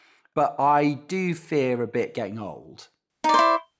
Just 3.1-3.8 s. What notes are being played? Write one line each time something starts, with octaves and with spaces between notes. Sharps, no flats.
D#4 E4 C5 D5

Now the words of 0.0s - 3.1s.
but I do fear a bit getting old,